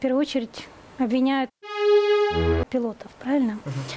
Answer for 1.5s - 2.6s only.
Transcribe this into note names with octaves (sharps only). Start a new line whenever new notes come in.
G#4
E2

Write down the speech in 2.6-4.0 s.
пилотов, правильно?